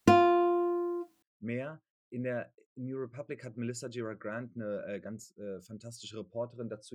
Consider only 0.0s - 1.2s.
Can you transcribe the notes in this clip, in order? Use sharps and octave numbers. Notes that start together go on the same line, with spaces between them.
F4